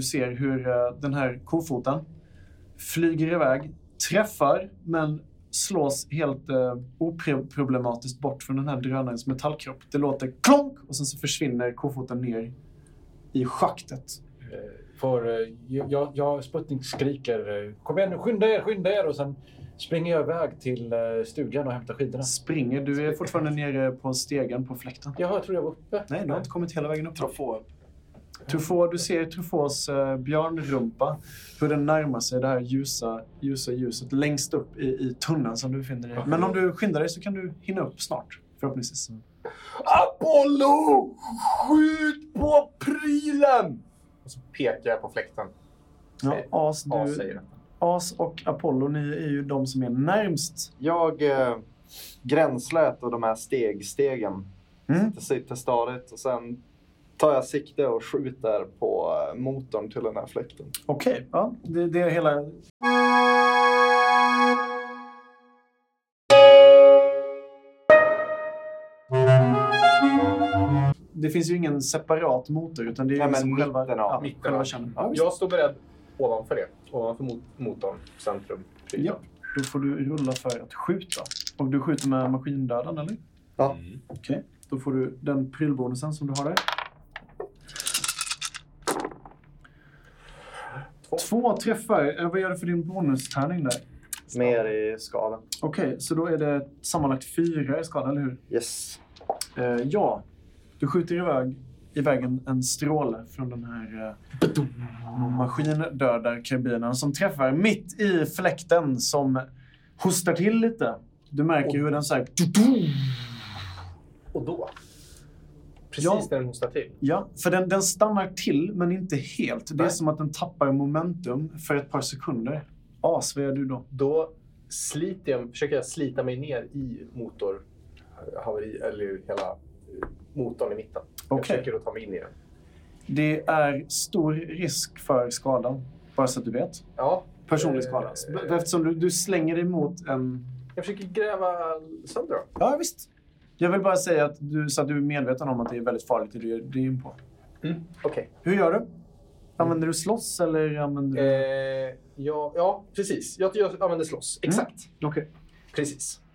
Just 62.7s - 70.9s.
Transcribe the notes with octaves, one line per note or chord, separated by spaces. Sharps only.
B3 G#5 C#6
C#4 G#4
D#5
C3
C3
B3
G#4
G#5
F5
C#4
G2
F5
G2
C#3